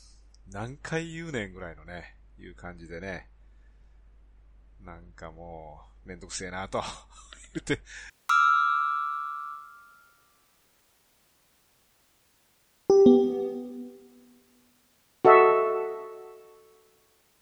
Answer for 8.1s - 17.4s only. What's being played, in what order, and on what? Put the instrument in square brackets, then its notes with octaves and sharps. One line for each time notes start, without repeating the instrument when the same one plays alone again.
[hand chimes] D6 E6 F6
[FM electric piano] G4
B3
[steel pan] F#4 A4 D#5 E5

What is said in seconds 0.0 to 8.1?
何回言うねんぐらいのね、いう感じでね、なんかもう、めんどくせえなと言って、